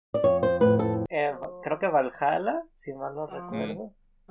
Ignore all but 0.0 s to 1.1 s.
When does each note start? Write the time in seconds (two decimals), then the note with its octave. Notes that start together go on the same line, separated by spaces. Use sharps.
0.14 D5
0.23 F2 C#5
0.43 C5
0.60 A2 B4
0.79 A4